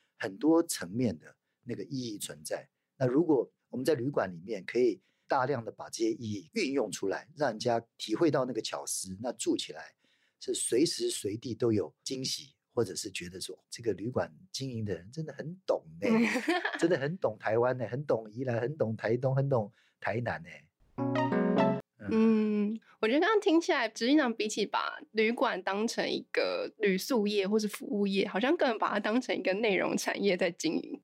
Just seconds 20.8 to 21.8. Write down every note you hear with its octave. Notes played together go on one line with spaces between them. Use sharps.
B2 C#4
D#5 A#5
F#3 G#3 B3
C#3 E5 A5